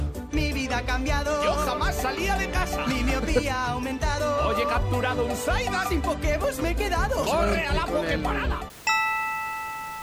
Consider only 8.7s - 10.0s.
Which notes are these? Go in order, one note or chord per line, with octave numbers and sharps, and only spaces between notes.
A5 E6 B6 E7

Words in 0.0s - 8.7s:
Mi vida ha cambiado. Yo jamás salía de casa. Mi miopía ha aumentado. Hoy he capturado un Saiga. Sin Pokémon me he quedado. ¡Corre a la Con el- Poképarada!